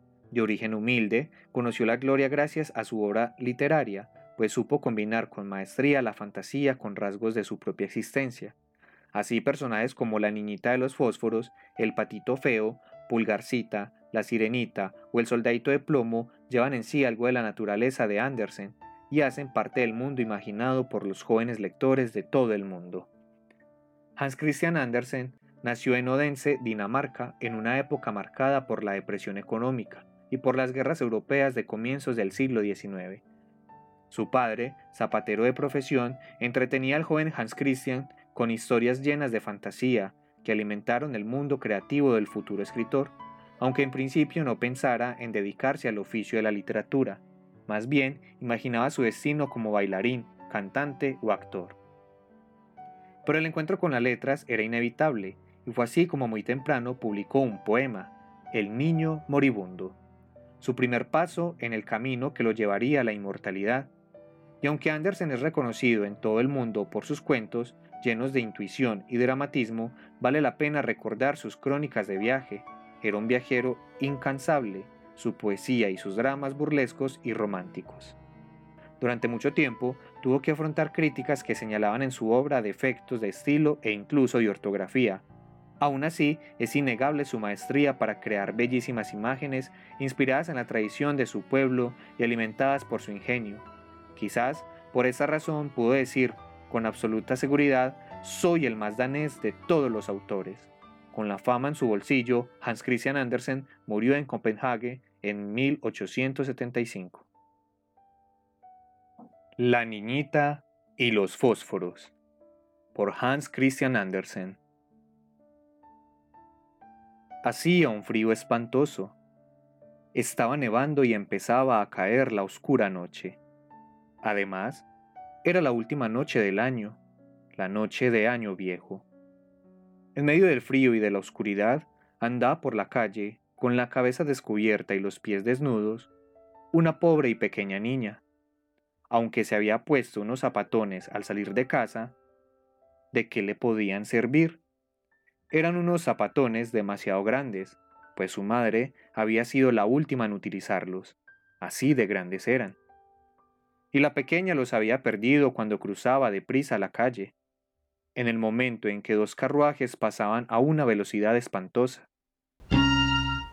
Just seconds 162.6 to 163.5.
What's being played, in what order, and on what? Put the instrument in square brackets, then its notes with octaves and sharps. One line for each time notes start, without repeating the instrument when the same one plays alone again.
[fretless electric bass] C2 C3 C#4 [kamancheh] A#5 F6